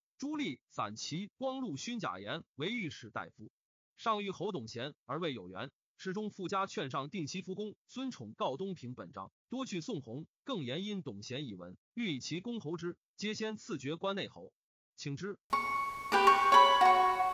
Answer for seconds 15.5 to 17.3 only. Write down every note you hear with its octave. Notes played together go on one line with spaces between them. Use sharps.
C#6
G4 B4 D6
C#6
C#5 B5
F#4 C#6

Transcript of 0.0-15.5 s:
朱立、散骑光禄勋贾言为御史大夫。上谕侯董贤而未有缘。诗中傅家劝上定期夫公孙宠告东平本章，多去宋弘，更言因董贤以闻，欲以其公侯之，皆先赐爵关内侯，请之。